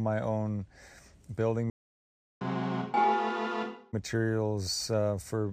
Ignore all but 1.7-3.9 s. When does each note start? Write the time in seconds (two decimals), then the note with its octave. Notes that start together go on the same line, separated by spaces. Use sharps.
2.41 C3 F#3 G#3
2.94 A3 B3 F4 G4 G#5